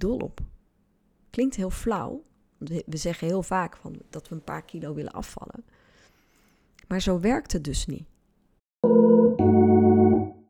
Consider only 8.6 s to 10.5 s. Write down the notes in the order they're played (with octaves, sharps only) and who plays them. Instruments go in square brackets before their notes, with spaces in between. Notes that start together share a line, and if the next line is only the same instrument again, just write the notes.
[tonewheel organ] F3 A3 A#4 B4
G2 A3 D#4 F#4 F#5